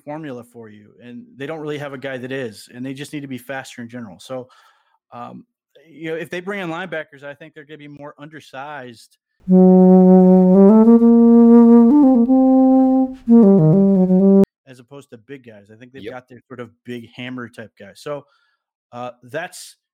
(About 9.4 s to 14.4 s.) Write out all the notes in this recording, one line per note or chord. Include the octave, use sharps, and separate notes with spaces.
F#3
G3
A3
A#3
A#3
D4
C4
A#3
C4
A#3
G3
D#3
G3
F#3
F#3
G3